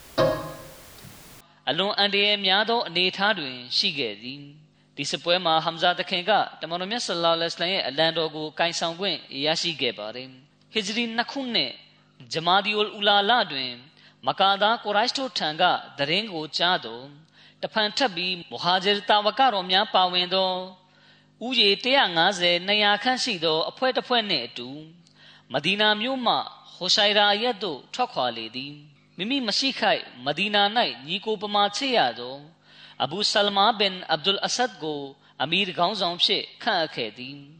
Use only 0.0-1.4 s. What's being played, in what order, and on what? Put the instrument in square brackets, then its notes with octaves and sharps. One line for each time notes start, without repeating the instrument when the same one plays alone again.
[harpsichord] C#4 D#4 C5 C#5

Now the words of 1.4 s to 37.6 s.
အလွန်အန္တရာယ်များသောအနေအထားတွင်ရှိခဲ့သည်ဒီစပွဲမှာဟမ်ဇာတခင်ကတမန်တော်မြတ်ဆလ္လာလဟ်အလိုင်းရဲ့အလံတော်ကိုကင်ဆောင်ခွင့်ရရှိခဲ့ပါတယ်ဟစ်ဂျရီနှစ်ခုနှစ်ဂျမာဒီအူလ်အူလာလတွင်မကာဒါကိုရိုက်တို့ထံကသတင်းကိုကြားတော့တဖန်ထပ်ပြီးမူဟာဂျီတာဝကတော်များပါဝင်သောဥယေ 150 200ခန့်ရှိသောအဖွဲ့တစ်ဖွဲ့နှင့်အတူ မဒီနာမြို့မှဟိုရှိုင်ရာရက်သို့ထွက်ခွာလေသည်မိမိမရှိခိုက်မဒီနာ၌ညီကိုပမာချစ်ရသောအဘူဆလမာဘင်အဗ်ဒุลအဆတ်ကိုအမီရခေါင်းဆောင်ဖြစ်ခန့်အပ်ခဲ့သည်